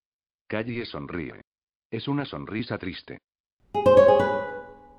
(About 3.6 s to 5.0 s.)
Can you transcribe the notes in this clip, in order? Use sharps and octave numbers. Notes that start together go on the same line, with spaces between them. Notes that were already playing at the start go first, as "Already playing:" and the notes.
G#4
C5
C#5
G#4
B4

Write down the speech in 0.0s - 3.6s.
Calle sonríe. Es una sonrisa triste.